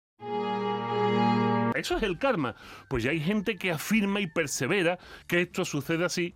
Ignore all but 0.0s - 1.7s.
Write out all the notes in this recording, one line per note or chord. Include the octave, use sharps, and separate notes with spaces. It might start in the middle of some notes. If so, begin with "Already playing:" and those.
A#2 G3 A#3 G#4
G#4